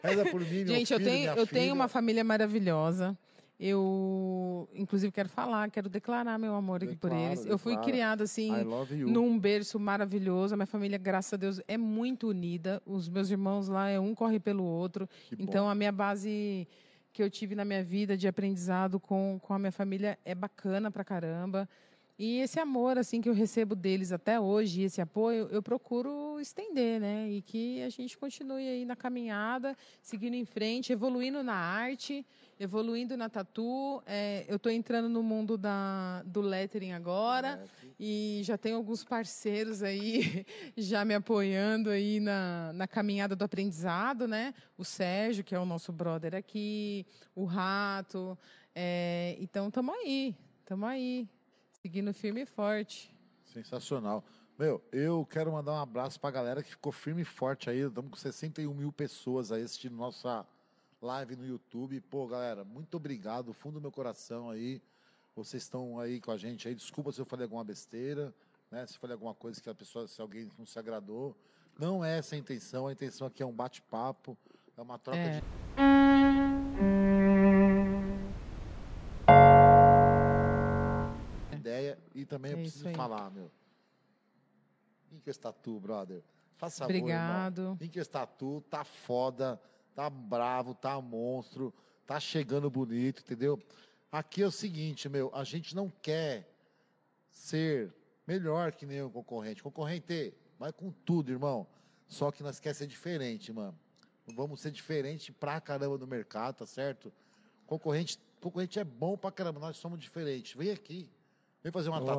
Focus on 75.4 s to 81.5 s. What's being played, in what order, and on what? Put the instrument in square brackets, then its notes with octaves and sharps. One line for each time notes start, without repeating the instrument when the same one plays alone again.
[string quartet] C#4
G3
[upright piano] F#1 [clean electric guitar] F5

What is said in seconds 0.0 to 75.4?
Reza por mim, meu Gente, eu filho, tenho, eu tenho filha. uma família maravilhosa. Eu, inclusive, quero falar, quero declarar meu amor aqui por eles. Eu fui criada assim, num berço maravilhoso. A minha família, graças a Deus, é muito unida. Os meus irmãos lá, é um corre pelo outro. Que bom. Então, a minha base que eu tive na minha vida de aprendizado com, com a minha família é bacana pra caramba. E esse amor, assim, que eu recebo deles até hoje, esse apoio, eu procuro estender, né? E que a gente continue aí na caminhada, seguindo em frente, evoluindo na arte, evoluindo na tatu. É, eu estou entrando no mundo da, do lettering agora. E já tenho alguns parceiros aí já me apoiando aí na, na caminhada do aprendizado, né? O Sérgio, que é o nosso brother aqui, o Rato. é, então, estamos aí, estamos aí, seguindo firme e forte. Sensacional. Meu, eu quero mandar um abraço pra galera que ficou firme e forte aí. Estamos com 61 mil pessoas aí assistindo nossa live no YouTube. Pô, galera, muito obrigado, do fundo do meu coração aí. Vocês estão aí com a gente aí. Desculpa se eu falei alguma besteira, né? Se eu falei alguma coisa que a pessoa, se alguém não se agradou. Não é essa a intenção. A intenção aqui é um bate-papo, é uma troca É.